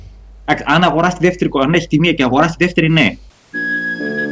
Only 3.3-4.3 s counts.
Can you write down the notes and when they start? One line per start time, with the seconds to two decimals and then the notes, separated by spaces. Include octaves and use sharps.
3.54 A#1 G#6
3.99 D2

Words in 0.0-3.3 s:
εντάξει, αν αγοράσει τη δεύτερη, αν έχει τη μία και αγοράσει τη δεύτερη, ναι.